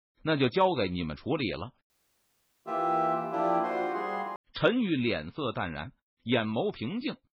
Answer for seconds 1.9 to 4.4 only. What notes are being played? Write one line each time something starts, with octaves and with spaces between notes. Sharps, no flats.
E3 A#3 F4 G4 E5
F3 A#3 D4 E4 F4 G4
F4 F#4 C5 C6
G3 G#4 C6